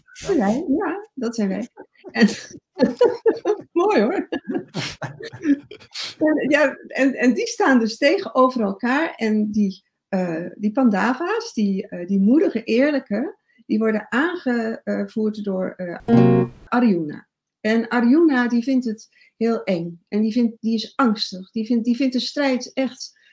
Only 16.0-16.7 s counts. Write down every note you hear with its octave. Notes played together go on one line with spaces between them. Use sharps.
C3 F#3 A#3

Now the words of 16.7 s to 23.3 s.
Arjuna. En Arjuna die vindt het heel eng. En die, vindt, die is angstig. Die vindt, die vindt de strijd echt